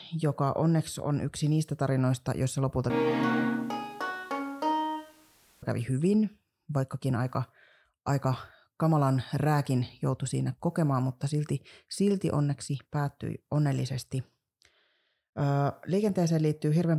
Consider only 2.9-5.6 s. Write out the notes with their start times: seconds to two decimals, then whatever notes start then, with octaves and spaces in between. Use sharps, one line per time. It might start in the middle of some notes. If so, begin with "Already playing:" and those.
Already playing: C3 D#3 A#3 C#4
3.23 F#4
3.70 G#4
4.01 F#4
4.31 C#4
4.62 D#4